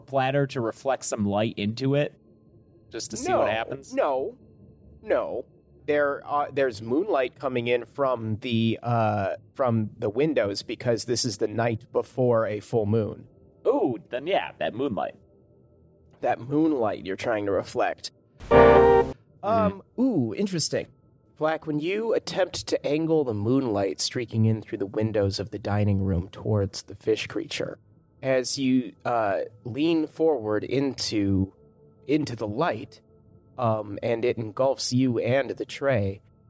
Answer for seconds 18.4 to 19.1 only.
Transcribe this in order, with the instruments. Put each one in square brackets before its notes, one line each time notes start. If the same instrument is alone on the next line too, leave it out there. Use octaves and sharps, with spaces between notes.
[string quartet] D2 C3 E3 A#3 [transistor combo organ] A#4 D5
[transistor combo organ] G4 A#4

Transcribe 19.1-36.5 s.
Um. Ooh, interesting. Flack, when you attempt to angle the moonlight streaking in through the windows of the dining room towards the fish creature, as you uh, lean forward into into the light, um, and it engulfs you and the tray,